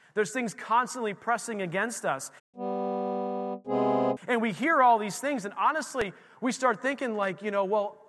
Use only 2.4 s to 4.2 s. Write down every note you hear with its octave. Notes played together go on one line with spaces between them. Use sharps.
G3 B3
C3 G#3 B3 C4 G#4